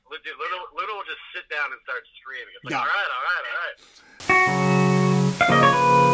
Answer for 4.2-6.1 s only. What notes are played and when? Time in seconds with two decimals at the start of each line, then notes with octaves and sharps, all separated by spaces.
4.30 F#4
4.47 C#3 F#3 C#4
5.41 F5
5.48 C#3 F3 A#3 D#5
5.63 C#5
5.73 B4